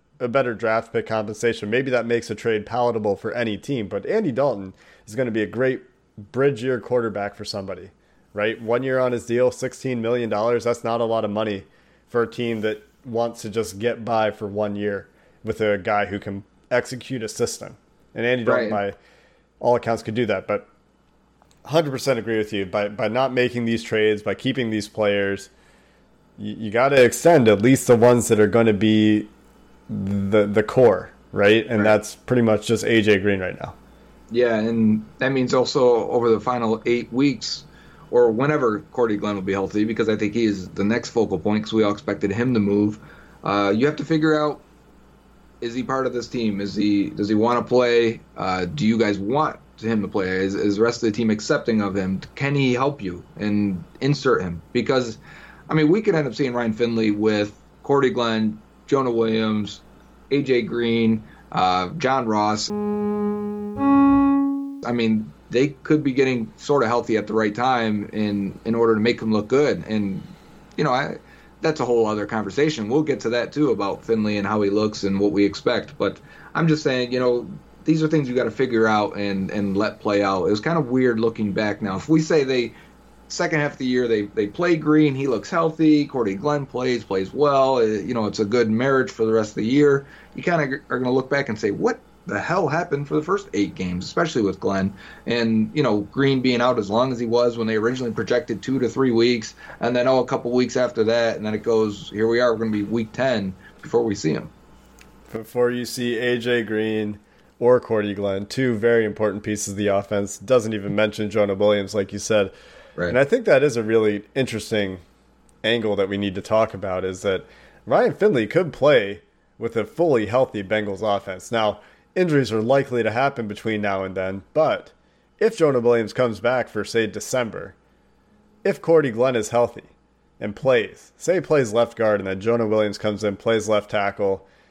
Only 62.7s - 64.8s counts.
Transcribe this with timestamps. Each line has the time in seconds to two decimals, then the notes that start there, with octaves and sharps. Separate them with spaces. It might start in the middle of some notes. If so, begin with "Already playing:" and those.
Already playing: G#3
63.78 C#4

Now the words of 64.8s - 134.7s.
I mean, they could be getting sort of healthy at the right time in in order to make them look good. And you know, I, that's a whole other conversation. We'll get to that too about Finley and how he looks and what we expect. But I'm just saying, you know, these are things you got to figure out and and let play out. It was kind of weird looking back now. If we say they second half of the year they they play Green, he looks healthy. Cordy Glenn plays plays well. uh, You know, it's a good marriage for the rest of the year. You kind of are going to look back and say, what the hell happened for the first eight games, especially with Glenn and you know Green being out as long as he was when they originally projected two to three weeks, and then oh a couple weeks after that, and then it goes here we are, we're going to be week ten before we see him. Before you see AJ Green or Cordy Glenn, two very important pieces of the offense. Doesn't even mention Jonah Williams, like you said. Right. And I think that is a really interesting angle that we need to talk about is that Ryan Finley could play with a fully healthy Bengals offense. Now, injuries are likely to happen between now and then, but if Jonah Williams comes back for, say, December, if Cordy Glenn is healthy and plays, say plays left guard and then Jonah Williams comes in, plays left tackle,